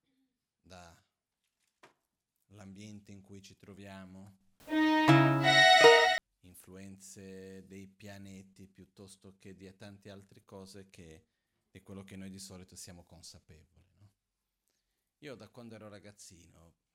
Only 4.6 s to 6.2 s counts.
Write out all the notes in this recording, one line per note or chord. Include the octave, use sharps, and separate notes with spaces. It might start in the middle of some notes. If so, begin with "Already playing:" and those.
D#4
C#3 E4
E5 F#5 A#6
A#4 D#5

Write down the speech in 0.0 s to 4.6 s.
dall'ambiente in cui ci troviamo,